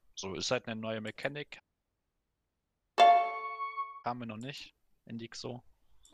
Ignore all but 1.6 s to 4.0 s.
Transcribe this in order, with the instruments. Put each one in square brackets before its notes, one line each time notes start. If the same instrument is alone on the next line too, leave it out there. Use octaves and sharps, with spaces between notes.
[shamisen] A4 F5 [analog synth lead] C#6